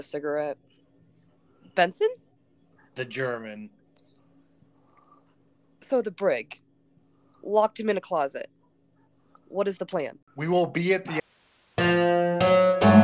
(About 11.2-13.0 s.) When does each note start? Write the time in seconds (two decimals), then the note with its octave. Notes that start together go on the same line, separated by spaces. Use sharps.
11.78 F3
12.41 F#3
12.81 G#2 F#3 A3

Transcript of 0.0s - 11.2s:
cigarette. Benson? The German. So to Brig. Locked him in a closet. What is the plan? We will be at the